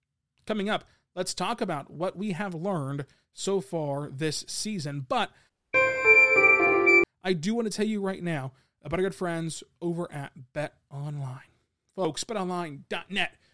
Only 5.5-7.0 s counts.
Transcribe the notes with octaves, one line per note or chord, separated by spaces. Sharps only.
C5 D7
A4
G4
F4
G4
D7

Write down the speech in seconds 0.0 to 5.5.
Coming up, let's talk about what we have learned so far this season. But